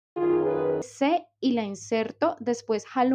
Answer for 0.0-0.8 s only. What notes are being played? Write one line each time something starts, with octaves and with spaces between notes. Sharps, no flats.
F#2 D#3 F4 G#4
G#4 B4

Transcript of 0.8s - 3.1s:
C y la inserto, después jalo